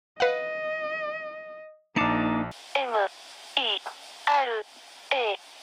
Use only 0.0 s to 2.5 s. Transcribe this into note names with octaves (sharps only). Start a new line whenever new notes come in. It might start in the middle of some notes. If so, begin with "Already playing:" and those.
B4 D#5 F5 F#5
A#1 A#3 D4 D#4 A5 D6 C7 C#7